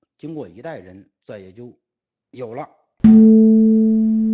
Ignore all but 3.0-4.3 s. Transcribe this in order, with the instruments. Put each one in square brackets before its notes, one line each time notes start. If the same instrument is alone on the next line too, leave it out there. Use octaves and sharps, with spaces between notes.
[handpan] A3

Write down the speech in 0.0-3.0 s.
经过一代人，这也就有了，